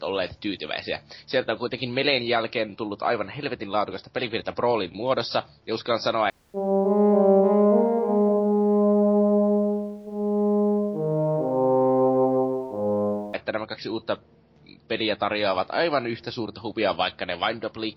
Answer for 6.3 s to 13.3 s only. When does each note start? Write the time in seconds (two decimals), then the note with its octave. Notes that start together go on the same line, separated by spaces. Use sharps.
6.55 G3
6.84 G#3
7.13 G3
7.43 G#3
7.72 A#3
8.02 G#3
8.31 G#3
10.07 G#3
10.95 D#3
11.39 C3
12.71 G#2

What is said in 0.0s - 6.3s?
olleet tyytyväisiä. Sieltä on kuitenkin meleen jälkeen tullut aivan helvetin laadukasta pelivirta Brawlin muodossa, ja uskallan sanoa,